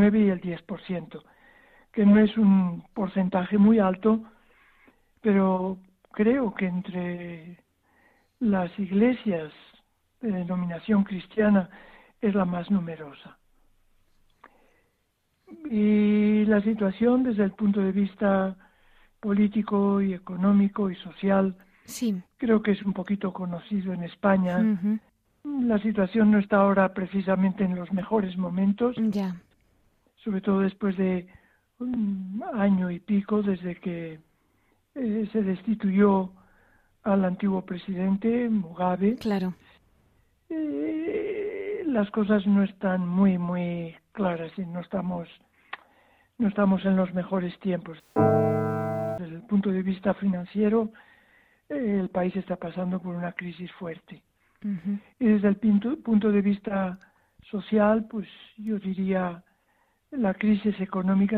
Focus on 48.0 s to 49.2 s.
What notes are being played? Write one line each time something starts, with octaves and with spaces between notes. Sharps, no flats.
A2 D#3